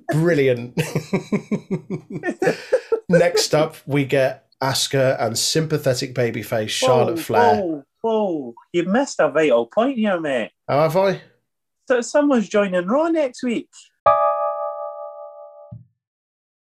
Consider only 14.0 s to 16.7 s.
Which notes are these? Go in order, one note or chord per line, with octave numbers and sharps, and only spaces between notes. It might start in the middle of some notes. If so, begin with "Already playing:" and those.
D5 E5 G#5 D6 D#6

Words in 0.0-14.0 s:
Brilliant. Next up, we get Asuka and sympathetic babyface Charlotte whoa, Flair. Whoa, whoa, you missed a vital point here, mate. How have I? So someone's joining Raw next week.